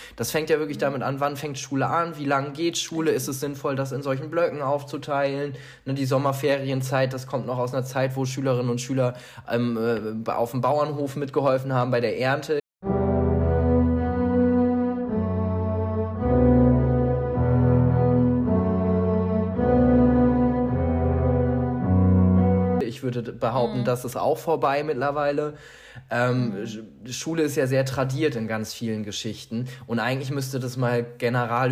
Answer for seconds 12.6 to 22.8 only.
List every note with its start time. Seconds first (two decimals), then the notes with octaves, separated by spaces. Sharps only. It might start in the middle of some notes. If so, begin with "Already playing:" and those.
12.84 E2 C3 G3
13.40 B3
13.96 F#2 B3
15.08 F#2 A3
16.20 D2 C3 B3
16.76 B3
17.32 E2 B2
17.88 B3
18.44 F#2 A3
19.56 D2 C3 B3
20.68 E2 C3 B3
21.80 F#2
22.36 B3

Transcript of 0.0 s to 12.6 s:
Das fängt ja wirklich damit an, wann fängt Schule an, wie lange geht Schule, ist es sinnvoll, das in solchen Blöcken aufzuteilen. Ne, die Sommerferienzeit, das kommt noch aus einer Zeit, wo Schülerinnen und Schüler ähm, äh, auf dem Bauernhof mitgeholfen haben bei der Ernte.